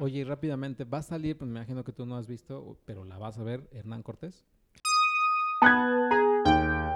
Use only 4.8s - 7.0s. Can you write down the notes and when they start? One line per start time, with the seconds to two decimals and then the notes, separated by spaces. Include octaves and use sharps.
4.85 D#6
5.62 B3 A5 F#6 G#6
6.11 G#4 A#5
6.45 D#2 G5